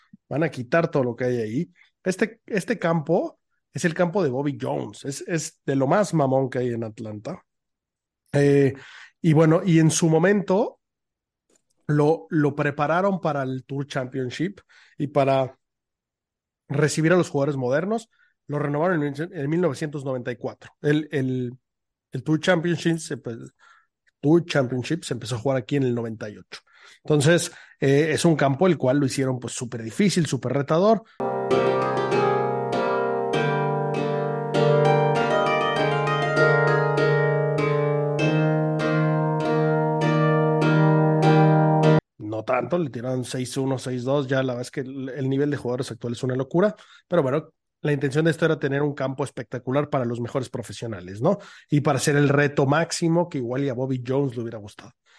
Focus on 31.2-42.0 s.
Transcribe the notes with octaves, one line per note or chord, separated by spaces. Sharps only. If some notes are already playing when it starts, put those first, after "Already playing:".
Already playing: C3 G3 A#3
C3 G3 A#3 G4
G4
G#4
G4
C3 G3 A#3 G#4
C3 G3 A#3
D3 G3 A#3 G5
D3 G3 A#3
D3 G3 A#3 F5
G5
D3 G3 A#3 F5
D#5
D5
D#5
D3 G#3 G5
F5
D#5
F5
D3 G#3 A#4
G#4
D3 G#3 A#4
D3 G#3
D#3 A#3 C5
D#3 A#3 C5
D#3
A#3
D#3 A#3 D5
D#3 G3 A#3
D#3 G3 A#3 G5
D#3 G3 A#3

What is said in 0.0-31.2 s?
Van a quitar todo lo que hay ahí. Este, este campo es el campo de Bobby Jones, es, es de lo más mamón que hay en Atlanta. Eh, y bueno, y en su momento lo, lo prepararon para el Tour Championship y para recibir a los jugadores modernos. Lo renovaron en, 1994. El, el, el Tour Championship se, Tour Championship se empezó a jugar aquí en el 98. Entonces, eh, es un campo el cual lo hicieron pues súper difícil, súper retador.